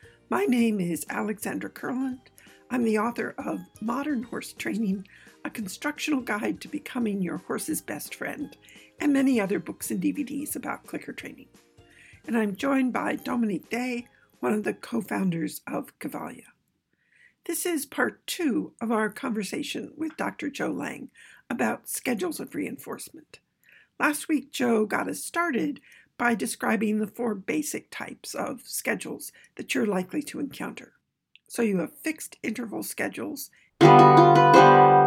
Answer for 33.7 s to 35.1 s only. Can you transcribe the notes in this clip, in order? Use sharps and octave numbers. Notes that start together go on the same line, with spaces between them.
D3 G3 B3 F4
F#4
F4
B4
D3 G3 B3 C5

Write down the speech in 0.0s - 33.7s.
My name is Alexandra Kurland. I'm the author of Modern Horse Training, a constructional guide to becoming your horse's best friend, and many other books and DVDs about clicker training. And I'm joined by Dominique Day, one of the co founders of Cavalia. This is part two of our conversation with Dr. Joe Layng about schedules of reinforcement. Last week, Joe got us started by describing the four basic types of schedules that you're likely to encounter. So you have fixed interval schedules